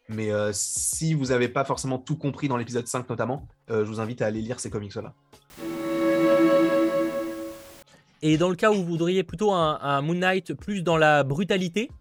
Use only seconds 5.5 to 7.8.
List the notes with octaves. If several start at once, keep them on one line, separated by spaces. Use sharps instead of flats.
E4 C#5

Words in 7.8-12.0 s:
Et dans le cas où vous voudriez plutôt un Moon Knight plus dans la brutalité,